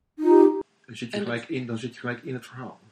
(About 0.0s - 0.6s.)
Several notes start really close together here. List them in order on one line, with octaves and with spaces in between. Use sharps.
D#4 F4 G4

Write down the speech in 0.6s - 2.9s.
Dan zit je, gelijk, in, dan zit je gelijk in het verhaal.